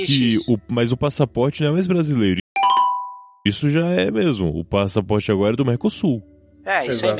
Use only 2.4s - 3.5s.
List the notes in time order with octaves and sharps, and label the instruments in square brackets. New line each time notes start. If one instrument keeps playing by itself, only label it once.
[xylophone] G5
B5
C6
B5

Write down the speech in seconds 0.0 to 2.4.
isso. O, mas o passaporte não é mais brasileiro.